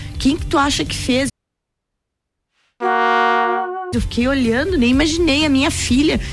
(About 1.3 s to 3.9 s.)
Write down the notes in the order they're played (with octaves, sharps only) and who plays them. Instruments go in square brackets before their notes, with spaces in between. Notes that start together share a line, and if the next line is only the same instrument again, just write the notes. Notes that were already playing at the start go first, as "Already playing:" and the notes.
[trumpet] A#3 [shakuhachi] F#4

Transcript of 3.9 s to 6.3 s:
Eu fiquei olhando, nem imaginei, a minha filha.